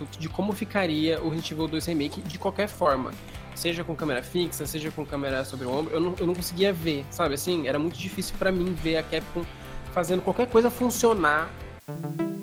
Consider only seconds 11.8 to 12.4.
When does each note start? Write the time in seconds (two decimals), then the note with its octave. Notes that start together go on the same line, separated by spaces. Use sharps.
11.88 D3
11.95 E3
12.03 D3
12.19 G3 E4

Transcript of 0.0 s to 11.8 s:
de como ficaria o Resident Evil 2 Remake de qualquer forma. Seja com câmera fixa, seja com câmera sobre o ombro, eu não, eu não conseguia ver, sabe? Assim, era muito difícil para mim ver a Capcom fazendo qualquer coisa funcionar